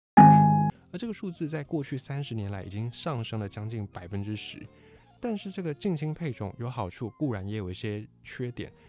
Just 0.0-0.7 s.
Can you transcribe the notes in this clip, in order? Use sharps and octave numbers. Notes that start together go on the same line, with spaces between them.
G#1 G#5